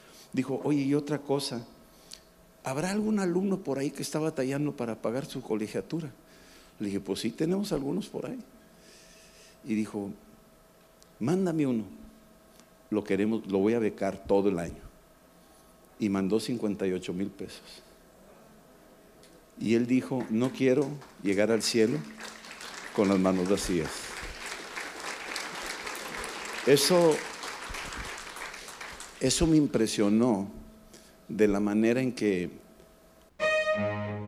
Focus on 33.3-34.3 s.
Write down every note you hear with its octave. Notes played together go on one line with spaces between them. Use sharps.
D#5
G#2